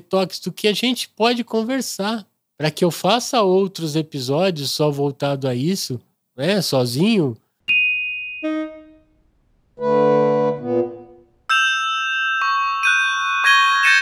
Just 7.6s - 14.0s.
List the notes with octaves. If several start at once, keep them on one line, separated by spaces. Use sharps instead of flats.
D#7 F7
D#4
D3 A3 B4
A#2 B3
E6 G6 E7 F7
C#6
F#6 G6 D#7
C#6 G#6 A#6 D#7 G7
G6 A6 A#6 C#7 D#7 E7